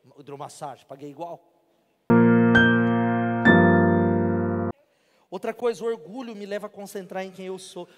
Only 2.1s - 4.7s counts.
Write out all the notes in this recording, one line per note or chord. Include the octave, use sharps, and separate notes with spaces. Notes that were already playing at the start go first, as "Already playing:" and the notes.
Already playing: A#2 F3 A#3
G6
G2 F3 A#3 A6